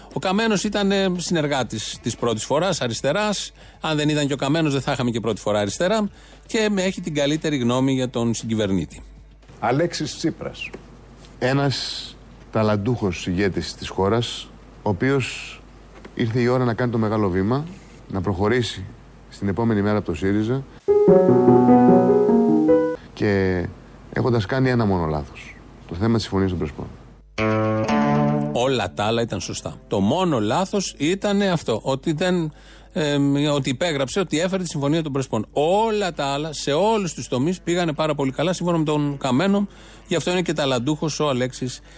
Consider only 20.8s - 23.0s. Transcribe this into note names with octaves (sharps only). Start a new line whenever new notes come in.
G#4
F#3
B2
B2
B3
F#3
G#4
A#3
D#3
B4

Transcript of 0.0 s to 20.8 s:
Ο Καμένος ήταν συνεργάτης της πρώτης φοράς αριστεράς. Αν δεν ήταν και ο Καμένος, δεν θα είχαμε και πρώτη φορά αριστερά. Και έχει την καλύτερη γνώμη για τον συγκυβερνήτη. Αλέξης Τσίπρας. Ένας ταλαντούχος ηγέτης της χώρας, ο οποίος ήρθε η ώρα να κάνει το μεγάλο βήμα, να προχωρήσει στην επόμενη μέρα από το ΣΥΡΙΖΑ